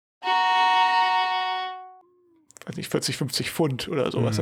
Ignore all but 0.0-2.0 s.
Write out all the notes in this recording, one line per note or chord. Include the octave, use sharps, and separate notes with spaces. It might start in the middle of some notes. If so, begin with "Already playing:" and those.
F#4 A#5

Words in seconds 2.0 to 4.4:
weiß nicht, 40, 50 Pfund oder so, was Mhm.